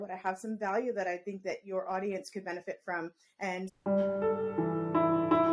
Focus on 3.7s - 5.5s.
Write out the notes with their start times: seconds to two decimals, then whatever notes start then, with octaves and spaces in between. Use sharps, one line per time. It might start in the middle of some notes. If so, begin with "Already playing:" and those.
3.86 G3
4.22 A4
4.58 E3
4.95 E4
5.31 E4